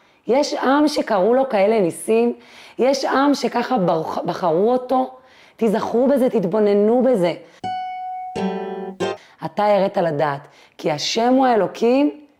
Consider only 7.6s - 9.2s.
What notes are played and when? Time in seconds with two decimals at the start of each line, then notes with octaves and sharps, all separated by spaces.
7.64 F#5
8.36 F#3 G3 A3
9.00 F4 G4 A4 C5 D#5 F5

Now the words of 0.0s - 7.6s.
יש עם שקראו לו כאלה ניסים, יש עם שככה בחרו אותו, תיזכרו בזה, תתבוננו בזה.